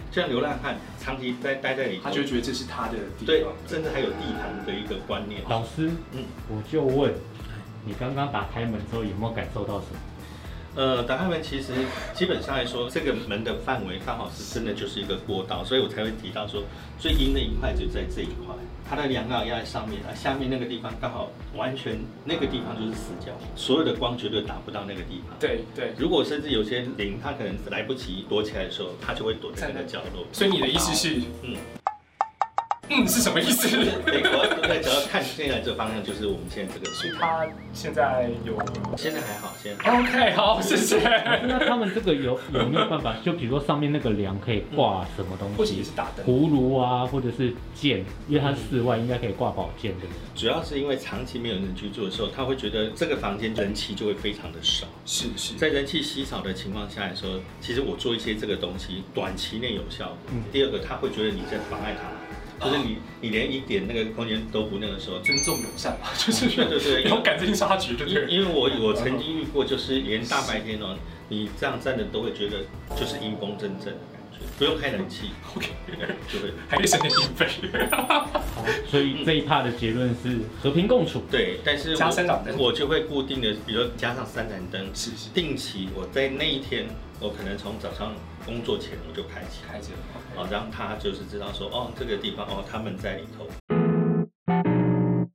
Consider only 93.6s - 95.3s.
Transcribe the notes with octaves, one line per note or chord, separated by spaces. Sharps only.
E3 F3 A3 B3 G#4
F3 G4 F#5 A5
B2 F3 F#3 D4 D#4 G#4